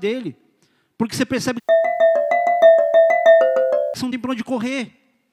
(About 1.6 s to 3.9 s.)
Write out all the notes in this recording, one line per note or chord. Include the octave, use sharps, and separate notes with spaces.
E5
F5
E5
D5
F5
F5
E5
D5
E5
F5
E5
C5
C5
D5